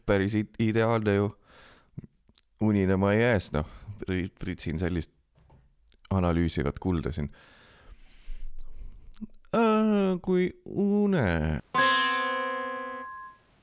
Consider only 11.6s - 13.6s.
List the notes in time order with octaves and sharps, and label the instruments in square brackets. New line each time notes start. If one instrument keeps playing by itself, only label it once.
[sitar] B3 C4 [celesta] C6 G#6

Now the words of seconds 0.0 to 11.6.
päris ideaalne ju. uninema ei jääs, noh, pritsin sellist analüüsivat kulda siin. Äh, kui une,